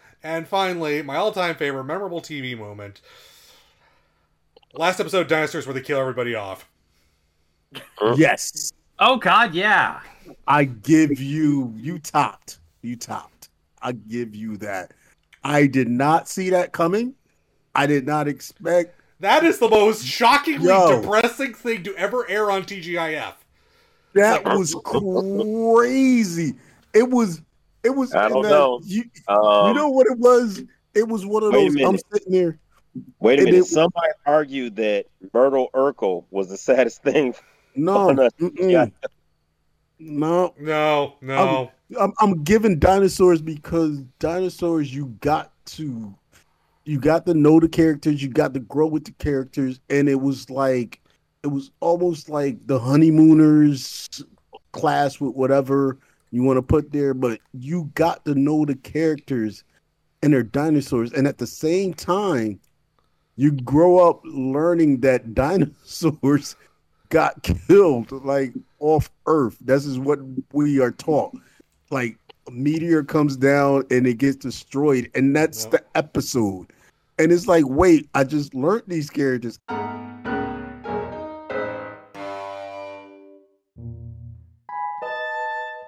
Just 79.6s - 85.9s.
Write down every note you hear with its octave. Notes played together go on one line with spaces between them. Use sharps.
G#2 A3 B3 F#5 A#5 F6
C#2 A2 C#3 B3 A#4 F#6
B1 E2 G#3 A#4 G#5
D#4
A1 G#3 D#4 B4 C5 E6
G2
E2 A#2
G#5 B5
B4 D#5 A5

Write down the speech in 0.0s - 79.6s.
And finally, my all time favorite memorable TV moment. Last episode, Dinosaurs, where they kill everybody off. Yes. Oh God, yeah. I give you you topped. You topped. I give you that. I did not see that coming. I did not expect That is the most shockingly Yo. depressing thing to ever air on TGIF. That was crazy. It was it was I don't and, uh, know. You, Um, you know what it was? It was one of those I'm sitting there. Wait a minute. it- Somebody argued that Myrtle Urkel was the saddest thing. No, on a- no, No, no. I'm, I'm giving dinosaurs because dinosaurs you got to you got to know the characters, you got to grow with the characters, and it was like it was almost like the honeymooners class with whatever you want to put there, but you got to know the characters and they're dinosaurs, and at the same time, you grow up learning that dinosaurs got killed like off Earth. This is what we are taught. Like a meteor comes down and it gets destroyed, and that's the episode. And it's like, wait, I just learned these characters.